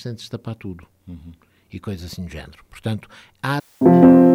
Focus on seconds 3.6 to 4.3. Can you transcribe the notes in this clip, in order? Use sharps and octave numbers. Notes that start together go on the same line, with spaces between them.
C3 F3
C4